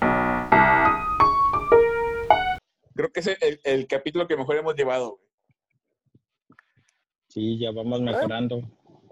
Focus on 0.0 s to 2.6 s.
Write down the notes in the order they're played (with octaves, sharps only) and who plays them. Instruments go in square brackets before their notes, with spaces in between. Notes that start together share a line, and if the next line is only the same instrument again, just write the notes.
[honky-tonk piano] B1
C2
D#6
C#6
D6
A#4
F#5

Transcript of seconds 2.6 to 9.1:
Creo que es el, el capítulo que mejor hemos llevado, güey. Sí, ya vamos mejorando.